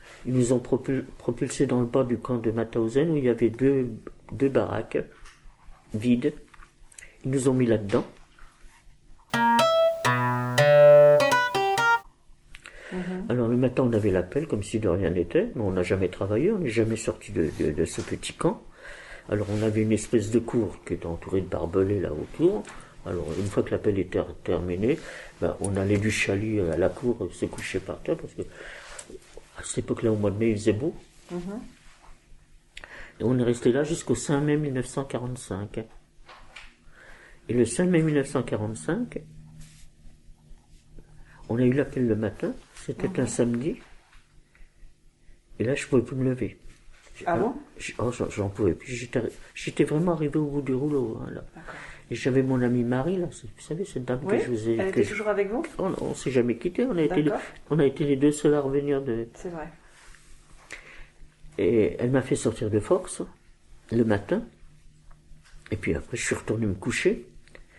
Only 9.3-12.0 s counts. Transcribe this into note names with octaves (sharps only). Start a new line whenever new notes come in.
A#3
E5
B2
D3
C#4
B4
G4
A#4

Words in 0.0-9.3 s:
ils nous ont propul- propulsés dans le bas du camp de Mauthausen où il y avait deux, deux baraques vides. Ils nous ont mis là-dedans.